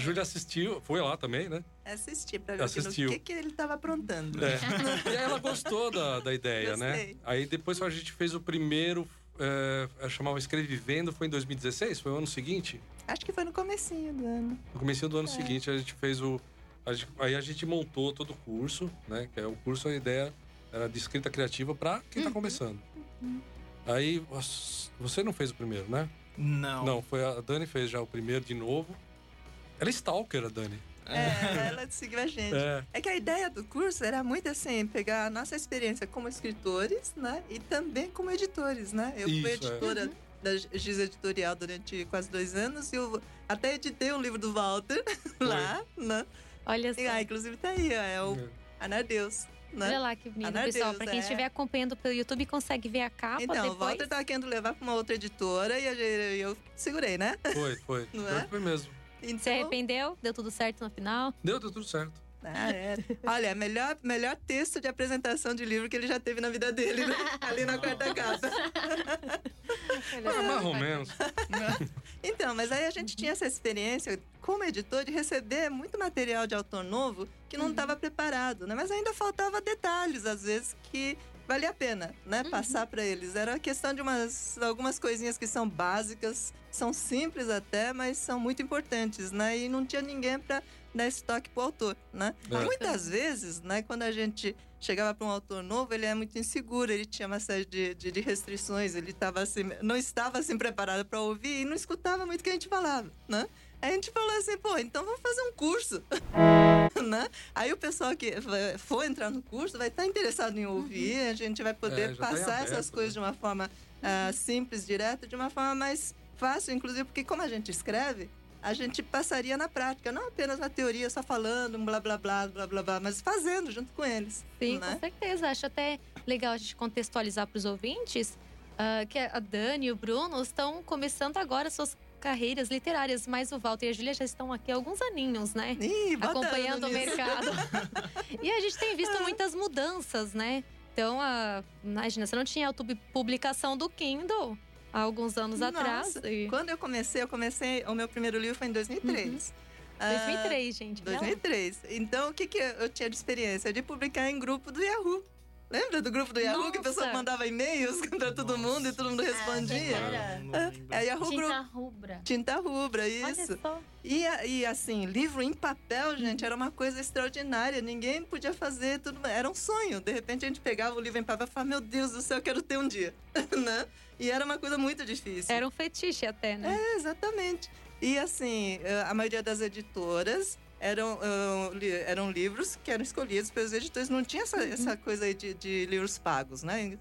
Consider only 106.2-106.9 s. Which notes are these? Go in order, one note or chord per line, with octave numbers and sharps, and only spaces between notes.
E3 G#3 E4